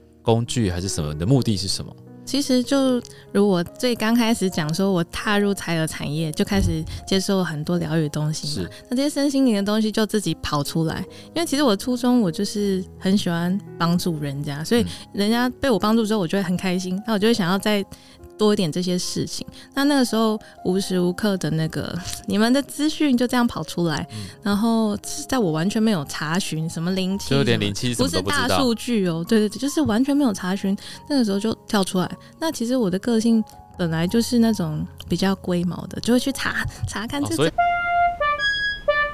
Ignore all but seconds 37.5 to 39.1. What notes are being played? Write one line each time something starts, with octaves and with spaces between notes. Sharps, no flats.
F5
D5
G#6
D5